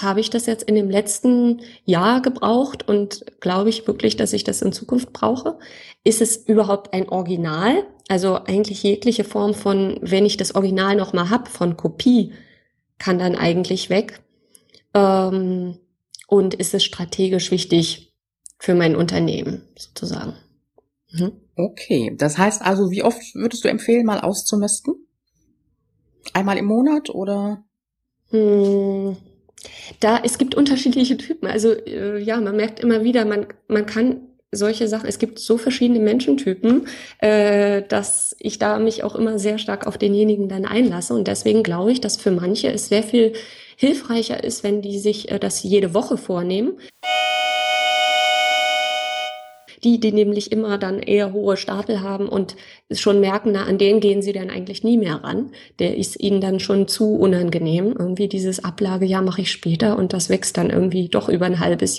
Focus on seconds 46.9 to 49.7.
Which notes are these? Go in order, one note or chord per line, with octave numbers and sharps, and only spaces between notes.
D#5 F#5